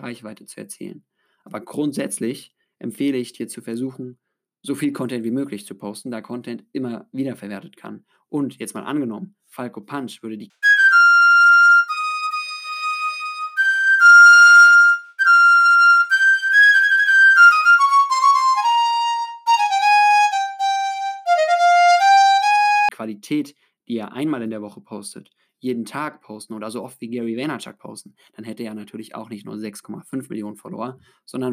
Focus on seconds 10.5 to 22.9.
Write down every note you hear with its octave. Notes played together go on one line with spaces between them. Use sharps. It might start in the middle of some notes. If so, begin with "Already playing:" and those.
G#6
G6
F6
D#6
D#6
G6
F6
G6
F6
G6
G#6
G6
G#6
G6
G#6
G6
F6
D#6
F6
C#6
C#6
C6
C#6
C6
G#5
A#5
A#5
G#5
G5
G#5
G5
G5
F5
D#5
F5
F5
G5
G#5